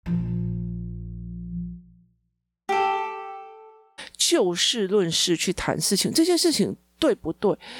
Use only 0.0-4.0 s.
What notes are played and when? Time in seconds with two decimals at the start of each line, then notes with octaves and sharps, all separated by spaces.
0.06 A#1 F3
2.69 G4 A4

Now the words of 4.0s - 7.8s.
就事论事去谈事情，这件事情对不对？